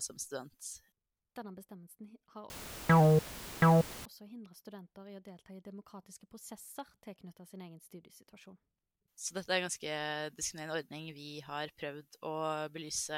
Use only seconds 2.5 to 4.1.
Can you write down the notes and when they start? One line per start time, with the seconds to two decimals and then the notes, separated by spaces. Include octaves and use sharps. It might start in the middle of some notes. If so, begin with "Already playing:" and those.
2.89 E3
3.00 D#3
3.62 E3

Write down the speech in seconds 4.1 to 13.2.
også hindret studenter i å delta i demokratiske prosesser tilknyttet sin egen studiesituasjon. Så dette er en ganske diskriminerende ordning vi har prøvd å belyse